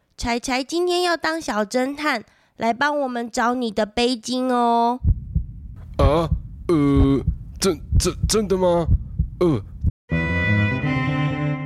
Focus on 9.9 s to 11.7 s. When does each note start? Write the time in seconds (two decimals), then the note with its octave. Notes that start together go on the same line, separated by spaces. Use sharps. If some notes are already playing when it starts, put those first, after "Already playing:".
10.12 E2 B4
10.29 F2
10.47 G#2
10.71 C3
10.83 D3 C4
10.96 C3
11.07 D3
11.30 D3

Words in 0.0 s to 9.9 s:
柴柴今天要当小侦探，来帮我们找你的背巾哦。啊，呃，真真真的吗？呃，